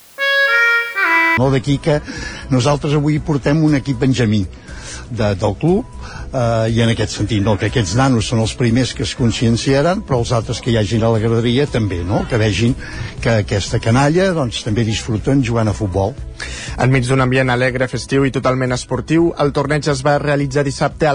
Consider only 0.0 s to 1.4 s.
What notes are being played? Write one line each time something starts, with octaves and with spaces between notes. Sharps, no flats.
C#5
A#4
G4
E4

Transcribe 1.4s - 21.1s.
No? D'aquí que nosaltres avui portem un equip benjamí de, del club eh, i en aquest sentit, no, que aquests nanos són els primers que es conscienciaran, però els altres que hi hagin a la graderia també, no? que vegin que aquesta canalla doncs, també disfruten jugant a futbol. Enmig d'un ambient alegre, festiu i totalment esportiu, el torneig es va realitzar dissabte a